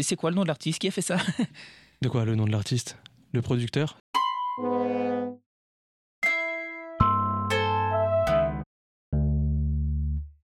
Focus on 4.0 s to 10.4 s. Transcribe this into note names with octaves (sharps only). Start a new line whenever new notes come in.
B5 C6
G#2 B3
E4 E5 C7
G2 A#3 C6 E6
A4 C5 G#5
E5
C#2 D#3 G#3 B3
D2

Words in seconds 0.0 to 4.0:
c'est quoi le nom de l'artiste qui a fait ça? De quoi le nom de l'artiste? Le producteur?